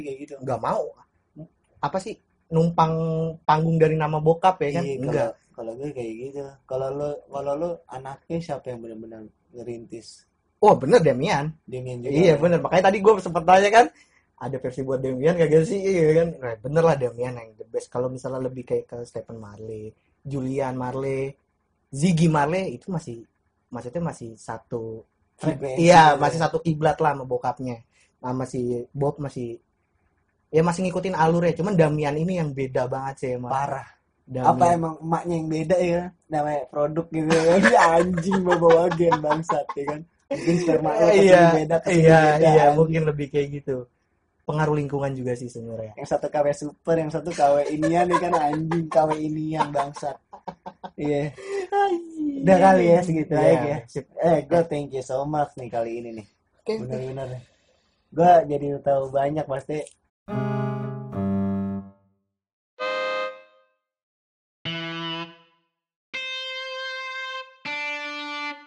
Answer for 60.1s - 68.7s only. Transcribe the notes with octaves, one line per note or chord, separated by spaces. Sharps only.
C3 G#3
G2
C5 D#5
E3
C5
D4